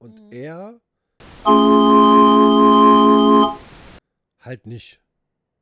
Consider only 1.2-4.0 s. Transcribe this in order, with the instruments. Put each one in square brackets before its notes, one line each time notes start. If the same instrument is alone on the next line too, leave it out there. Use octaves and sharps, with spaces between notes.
[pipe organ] A3 C#4 F4 G#4 C6